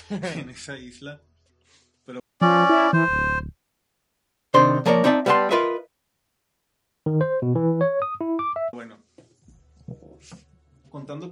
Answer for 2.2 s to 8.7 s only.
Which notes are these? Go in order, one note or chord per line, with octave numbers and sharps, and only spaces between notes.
F3 C#4 D5
E4
E3 C5
D1
C3 D#3 D4 C5 C6
F3 A#3 A#4 C#5 D5
C4 D#4 D5 E5 A5
G3 B3 B4 F5 A5 C6
F4 A#4 B4 D#5 E5
D#3
C5
B2
E3
C#5
D#6
E4
D6
E5